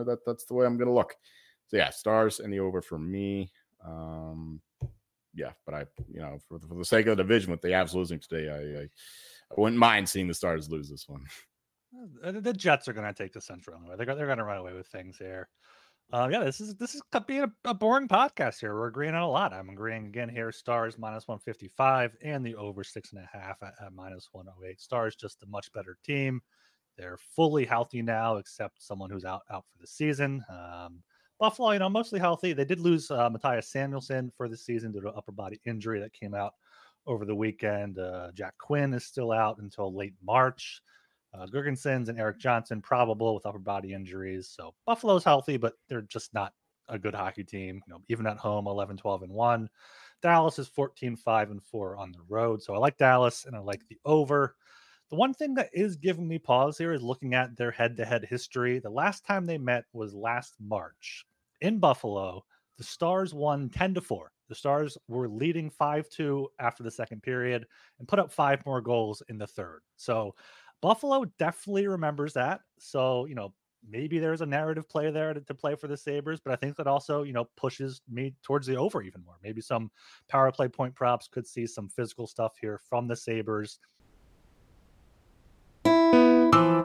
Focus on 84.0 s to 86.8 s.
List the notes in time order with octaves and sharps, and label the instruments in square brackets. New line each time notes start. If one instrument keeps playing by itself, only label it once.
[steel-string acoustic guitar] E4
[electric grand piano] B3
[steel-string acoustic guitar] E3 F3 [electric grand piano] D6 E6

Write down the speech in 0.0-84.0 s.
that that's the way I'm going to look. So yeah, Stars and the over for me. Um, yeah, but I, you know, for, for the sake of the division with the Avs losing today, I, I, I wouldn't mind seeing the Stars lose this one. The Jets are going to take the Central anyway. They're, they're going to run away with things here. Uh, yeah, this is this is being a, a, boring podcast here. We're agreeing on a lot. I'm agreeing again here. Stars minus 155 and the over six and a half at, at minus 108. Stars just a much better team. They're fully healthy now, except someone who's out out for the season. Um, Buffalo, you know, mostly healthy. They did lose uh, Mattias Samuelsson for the season due to upper body injury that came out over the weekend. Uh, Jack Quinn is still out until late March. Uh, and Erik Johnson probable with upper body injuries. So Buffalo's healthy, but they're just not a good hockey team. You know, even at home, 11, 12, and 1. Dallas is 14, 5, and 4 on the road. So I like Dallas and I like the over. The one thing that is giving me pause here is looking at their head to head history. The last time they met was last March in Buffalo. The Stars won 10 to 4. The Stars were leading 5 2 after the second period and put up five more goals in the third. So Buffalo definitely remembers that. So, you know, maybe there's a narrative play there to, to, play for the Sabres, but I think that also, you know, pushes me towards the over even more. Maybe some power play point props could see some physical stuff here from the Sabres.